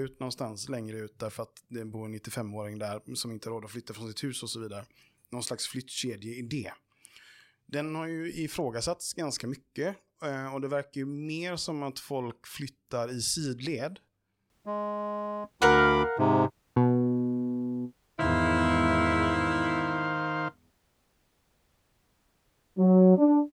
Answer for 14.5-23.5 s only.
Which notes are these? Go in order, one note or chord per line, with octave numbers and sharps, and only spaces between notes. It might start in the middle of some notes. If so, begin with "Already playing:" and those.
G#3
D2 A#4 F5 F#5 B5 D6
G#2 C3
B2
E2 G#2 D#3 E4 C5 F5
F#3
D4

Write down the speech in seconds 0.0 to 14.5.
ut någonstans längre ut därför att det bor en 95-åring där som inte har råd att flytta från sitt hus och så vidare. Någon slags flyttkedjeidé. Den har ju ifrågasatts ganska mycket och det verkar ju mer som att folk flyttar i sidled